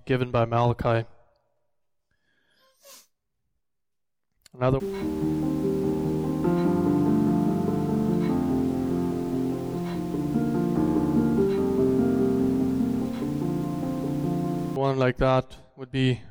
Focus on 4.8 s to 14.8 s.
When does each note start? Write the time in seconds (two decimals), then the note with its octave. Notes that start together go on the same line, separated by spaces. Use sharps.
4.81 G3
5.01 D#2
5.21 D#3
5.43 C4
5.63 G3
5.83 D#2
6.04 D#3
6.24 C4
6.44 F3
6.65 G2
6.86 D3
7.06 A3
7.27 F3
7.48 G2
7.68 D3
7.89 A3
8.08 F3
8.29 F2
8.49 C3
8.70 C4
8.90 F3
9.11 F2
9.32 C3
9.52 C4
9.73 F3
9.94 D#2
10.14 D3
10.34 A#3
10.54 F3
10.76 D#2
10.95 D3
11.16 A#3
11.37 G3
11.57 F2
11.78 C3
11.99 A#3
12.19 G3
12.39 F2
12.59 C3
12.80 A#3
13.01 C4
13.22 D3
13.41 F3
13.63 F4
13.82 C4
14.04 D3
14.24 F3
14.44 F4